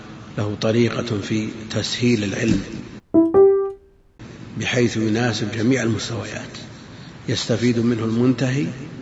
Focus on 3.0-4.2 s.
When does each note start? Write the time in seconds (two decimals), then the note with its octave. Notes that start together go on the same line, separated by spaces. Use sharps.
3.14 E4
3.34 G4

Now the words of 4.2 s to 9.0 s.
بحيث يناسب جميع المستويات يستفيد منه المنتهي